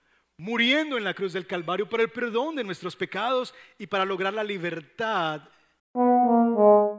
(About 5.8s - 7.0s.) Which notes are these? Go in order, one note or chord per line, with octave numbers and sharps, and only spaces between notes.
B3
A#3
G#3